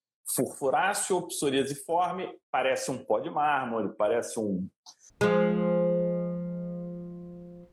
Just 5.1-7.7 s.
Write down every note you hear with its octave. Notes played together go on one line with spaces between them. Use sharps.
F3 G#3